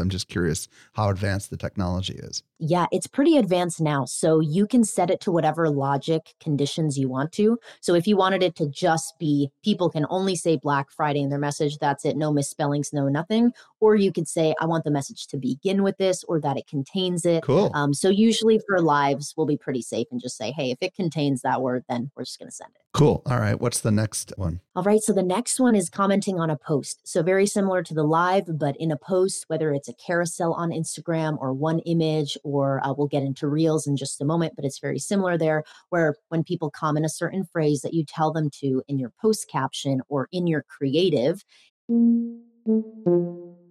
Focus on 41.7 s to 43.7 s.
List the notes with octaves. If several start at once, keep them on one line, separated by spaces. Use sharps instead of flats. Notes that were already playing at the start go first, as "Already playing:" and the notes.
A#3
A3
F3